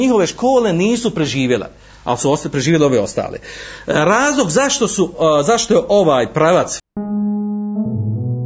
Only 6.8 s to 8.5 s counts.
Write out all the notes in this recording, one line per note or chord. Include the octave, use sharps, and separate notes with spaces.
G#3
A3
B2
G#2
A2
B2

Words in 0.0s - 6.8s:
njihove škole nisu preživjele? Ali su ostali preživjeli ove ostale. E, razlog zašto su e, zašto je ovaj pravac